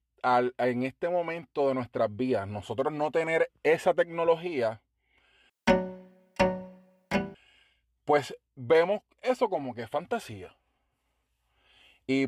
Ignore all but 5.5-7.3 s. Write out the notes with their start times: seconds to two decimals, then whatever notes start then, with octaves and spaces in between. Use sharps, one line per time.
5.68 B2 F#3 B3 D4
6.40 B2 F#3 B3 D4
7.12 E3 G3 B3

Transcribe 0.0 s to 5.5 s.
en este momento de nuestras vidas, nosotros no tener esa tecnología,